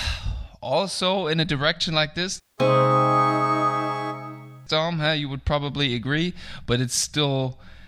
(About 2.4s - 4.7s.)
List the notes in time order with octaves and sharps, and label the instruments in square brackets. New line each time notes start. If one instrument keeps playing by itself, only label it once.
[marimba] C3 [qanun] G#3 C4 G#5 [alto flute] D#4 [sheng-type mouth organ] G#4 E5 C#6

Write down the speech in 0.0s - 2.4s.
also in a direction like this.